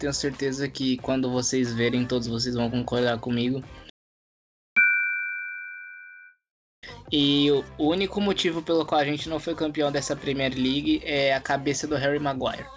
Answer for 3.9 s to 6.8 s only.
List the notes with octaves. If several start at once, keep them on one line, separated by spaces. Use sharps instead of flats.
F#6 G6 D7